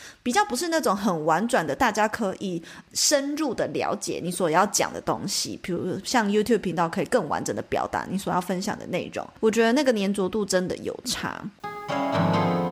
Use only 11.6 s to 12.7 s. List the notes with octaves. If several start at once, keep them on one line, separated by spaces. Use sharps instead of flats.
G#4
G3 C#4 E4 G#4 D#5 F5
F2 G#2 D#3 D4 E4
B3 F4 G#4 A4 C5